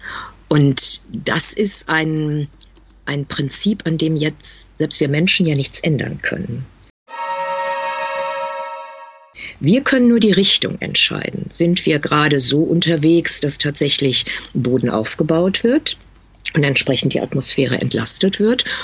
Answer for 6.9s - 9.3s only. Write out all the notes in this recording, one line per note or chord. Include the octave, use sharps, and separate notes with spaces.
C#5 D#5 A#5 E6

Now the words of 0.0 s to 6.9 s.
Und das ist ein, ein Prinzip, an dem jetzt selbst wir Menschen ja nichts ändern können.